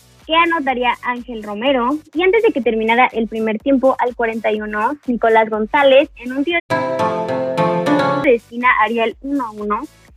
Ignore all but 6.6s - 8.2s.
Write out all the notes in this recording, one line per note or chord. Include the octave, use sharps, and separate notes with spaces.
C3 E4
F3 A3
C3
F3 A3
C#3 D4
C#4